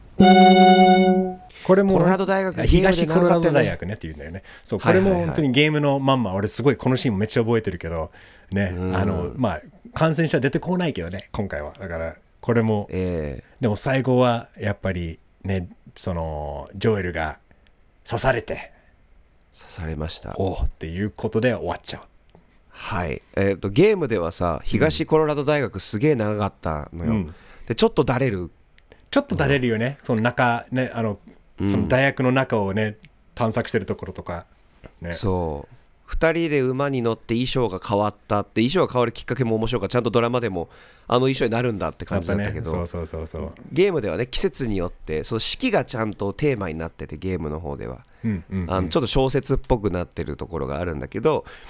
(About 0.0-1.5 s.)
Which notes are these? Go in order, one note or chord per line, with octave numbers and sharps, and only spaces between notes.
F#3 G3 F#5